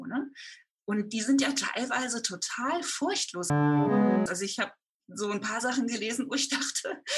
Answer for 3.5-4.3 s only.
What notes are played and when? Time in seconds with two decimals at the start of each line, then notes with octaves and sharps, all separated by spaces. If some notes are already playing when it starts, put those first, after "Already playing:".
Already playing: D3
3.59 D4
3.75 C#3
3.89 G#3 B3
4.04 F#3